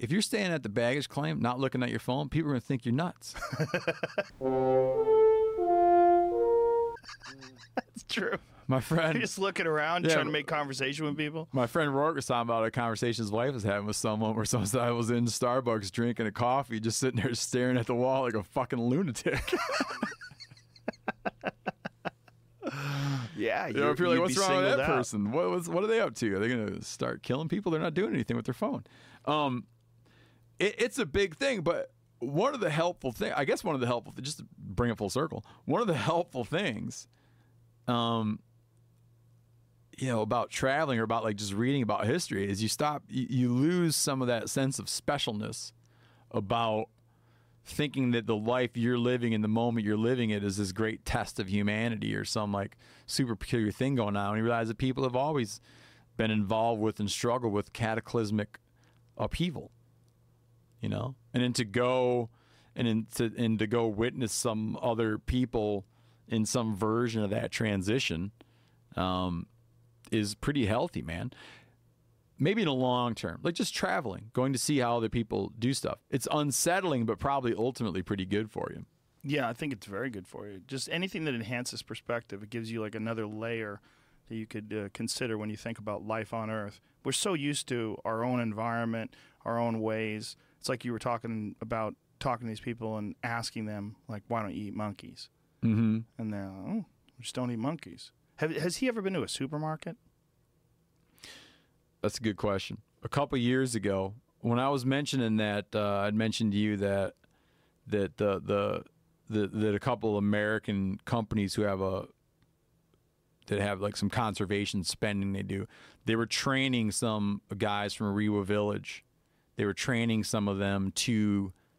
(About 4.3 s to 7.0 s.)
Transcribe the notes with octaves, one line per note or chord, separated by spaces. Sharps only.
C3
A4
F4
A#4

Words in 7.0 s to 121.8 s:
It's true. My friend, You're just looking around Yeah. trying to make conversation with people. my friend Rourke was talking about a conversation his wife was having with someone where someone said I was in Starbucks drinking a coffee, just sitting there staring at the wall like a fucking lunatic. Yeah, You know, if you're like, what's wrong with that out. person? What was, what are they up to? Are they going to start killing people? They're not doing anything with their phone. Um, it, it's a big thing, but one of the helpful thing, I guess, one of the helpful, just to bring it full circle, one of the helpful things, um, you know, about traveling or about like just reading about history is you stop, you, you lose some of that sense of specialness about thinking that the life you're living in the moment you're living it is this great test of humanity or some like super peculiar thing going on. And you realize that people have always been involved with and struggled with cataclysmic upheaval. You know? And then to go and in, to and to go witness some other people in some version of that transition um, is pretty healthy, man maybe in the long term, like just traveling, going to see how other people do stuff. It's unsettling, but probably ultimately pretty good for you. Yeah, I think it's very good for you. Just anything that enhances perspective. It gives you like another layer that you could uh, consider when you think about life on Earth. We're so used to our own environment, our own ways. It's like you were talking about talking to these people and asking them like, "Why don't you eat monkeys?" Mm-hmm. And they're, like, "Oh, we just don't eat monkeys." Have, has he ever been to a supermarket? That's a good question. A couple years ago, when I was mentioning that, uh, I'd mentioned to you that that the, the the that a couple of American companies who have a that have like some conservation spending they do, they were training some guys from Rewa Village. They were training some of them to